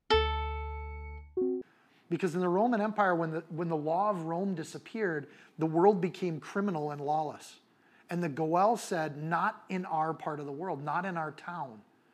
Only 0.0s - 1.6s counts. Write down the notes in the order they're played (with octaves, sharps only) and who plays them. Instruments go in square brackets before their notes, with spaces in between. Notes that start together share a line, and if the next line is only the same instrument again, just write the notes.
[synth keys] D2 C#7 [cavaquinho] A4
[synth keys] C4 F#4